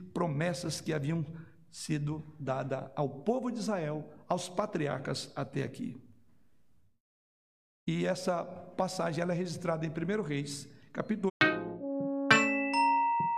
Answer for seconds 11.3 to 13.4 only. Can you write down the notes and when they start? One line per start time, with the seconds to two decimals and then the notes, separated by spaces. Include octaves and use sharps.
11.41 A1 F3 G#3 D#4 F#4
11.80 C#4
12.31 A3 D5 B6 E7
12.74 A#5